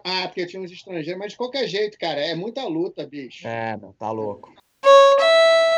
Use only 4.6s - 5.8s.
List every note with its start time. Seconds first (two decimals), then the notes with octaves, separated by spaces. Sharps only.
4.85 C#5
5.20 E5